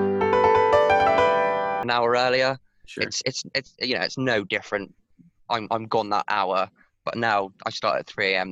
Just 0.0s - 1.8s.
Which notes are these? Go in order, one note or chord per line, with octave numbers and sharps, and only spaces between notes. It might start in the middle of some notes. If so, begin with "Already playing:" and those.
Already playing: G2 G3 B3 G4
A4
B4
A4
B4
D5
G5
G5
E5
B4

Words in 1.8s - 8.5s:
an hour earlier. Sure. It's it's it's you know it's no different. I'm I'm gone that hour, but now I start at 3 a.m.